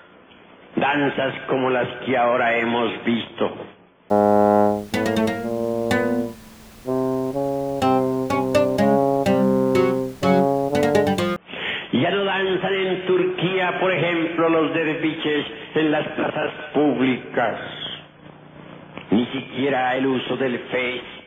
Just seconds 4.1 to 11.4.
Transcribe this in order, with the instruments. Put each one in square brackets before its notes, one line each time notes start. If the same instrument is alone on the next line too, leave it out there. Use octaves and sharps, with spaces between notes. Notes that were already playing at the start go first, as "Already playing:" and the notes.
Already playing: [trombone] G#2
[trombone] A2 [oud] B3
[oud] A#3
A3
A#3
[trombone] A#2
[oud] B3
[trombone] C3
C#3
[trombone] C3 [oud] C4
[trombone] C3 [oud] C#4
[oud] D4
[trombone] C#3 [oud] G#3
[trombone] C3 [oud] G3
[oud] F#3
[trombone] C#3 [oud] F#3
[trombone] D3 [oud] B3
[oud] A#3
G#3
G3
F3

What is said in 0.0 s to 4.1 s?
danzas como las que ahora hemos visto.